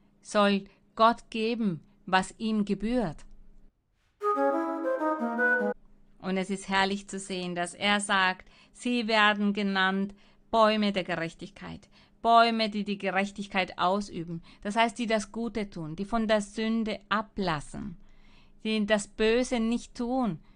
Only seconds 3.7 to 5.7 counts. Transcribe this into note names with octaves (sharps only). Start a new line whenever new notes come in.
G#4
C#4
E4
C5
D#4
A#3
B4
G#3